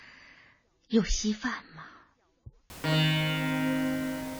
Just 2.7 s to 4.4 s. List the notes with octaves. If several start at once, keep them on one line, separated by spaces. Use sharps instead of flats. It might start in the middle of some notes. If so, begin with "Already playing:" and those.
D#3 C4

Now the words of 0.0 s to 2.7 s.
有稀饭吗？